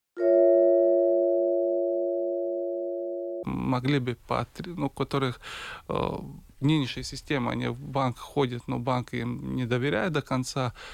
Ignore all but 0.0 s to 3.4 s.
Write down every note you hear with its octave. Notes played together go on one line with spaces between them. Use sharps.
F4 A#4 C#5 E5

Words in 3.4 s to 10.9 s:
могли бы, по, ну, которых э, нынешней системы, они в банк ходят, но банк им не доверяет до конца,